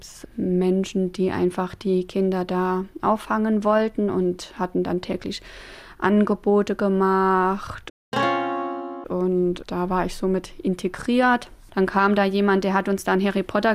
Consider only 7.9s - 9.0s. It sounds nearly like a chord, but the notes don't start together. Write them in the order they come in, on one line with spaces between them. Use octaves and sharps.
C4 C#4 C#5 F4